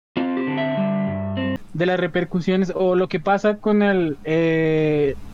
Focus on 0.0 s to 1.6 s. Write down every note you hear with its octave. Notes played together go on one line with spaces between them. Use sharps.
C4 F4
G4
D3
E5
G3
G2
C4